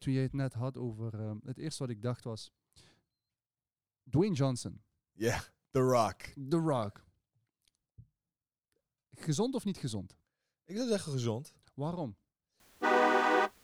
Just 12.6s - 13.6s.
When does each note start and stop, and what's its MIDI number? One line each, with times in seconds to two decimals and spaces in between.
12.83 13.45 56
12.83 13.45 59
12.83 13.45 63
12.83 13.45 66
12.83 13.45 67
12.83 13.45 71